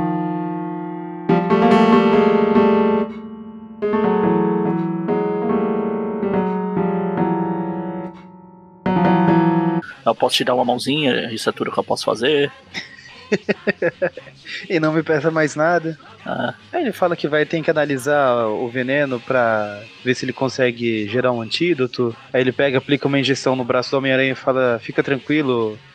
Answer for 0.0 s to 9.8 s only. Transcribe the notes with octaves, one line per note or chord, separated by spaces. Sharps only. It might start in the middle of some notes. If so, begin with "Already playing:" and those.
Already playing: D#3 F3
F3 G3
G3 A3
A#3
G3 A3
G3 A3
G#3 A#3
G3 A3
G#3
A3
F#3 G#3
E3 F#3
E3 F#3
F#3 G#3
A#3
G3 A3
G3
F#3 G#3
F3 G3
E3 F#3
F#3
F3
E3 F#3
E3 F#3